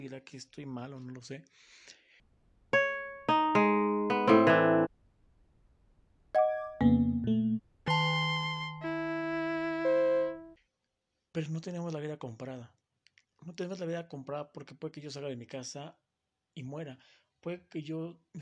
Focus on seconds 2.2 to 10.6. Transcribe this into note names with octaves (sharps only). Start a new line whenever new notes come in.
C#5
D#4
G#3
B3
A2 C4
E3 D4
D#5 F#5 D6 G#6
F2 C#3 A#3 B3
A#2 A3
D#3 A5 C6
E4
C5